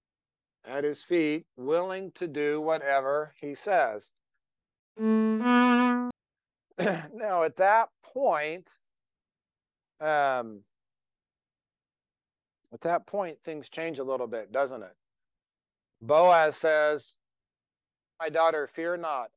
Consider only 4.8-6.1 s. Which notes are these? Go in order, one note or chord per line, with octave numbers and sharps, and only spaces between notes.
A3
B3